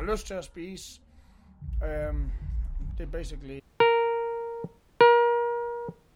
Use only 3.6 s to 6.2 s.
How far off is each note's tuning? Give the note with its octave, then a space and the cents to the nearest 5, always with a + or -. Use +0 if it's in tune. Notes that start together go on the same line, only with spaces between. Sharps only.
A#4 -5
A#4 +30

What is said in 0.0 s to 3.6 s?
lyst til at spise. Øhm, det er basically...